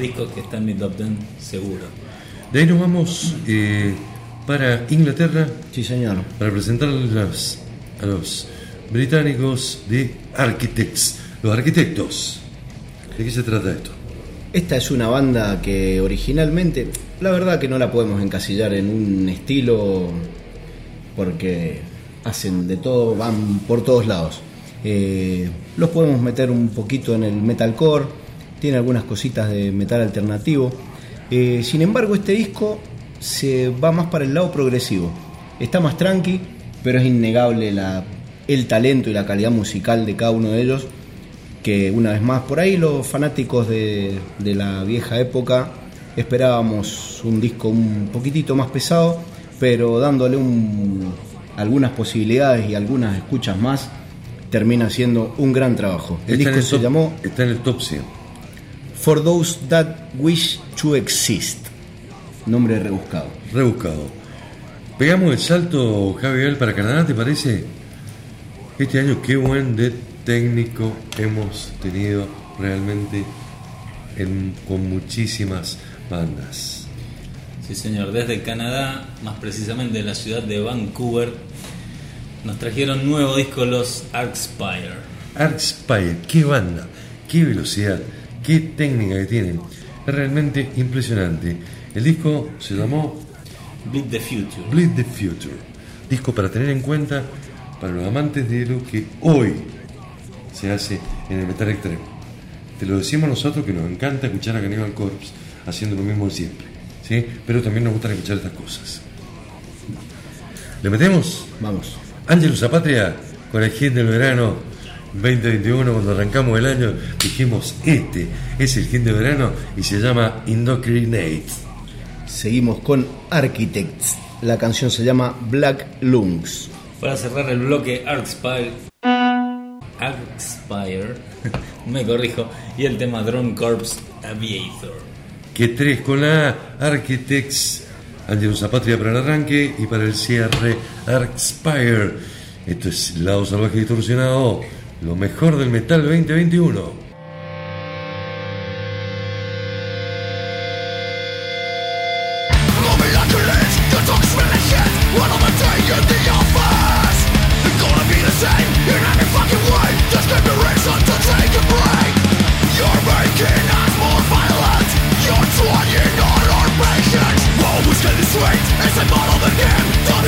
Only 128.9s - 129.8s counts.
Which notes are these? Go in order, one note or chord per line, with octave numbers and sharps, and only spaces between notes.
B3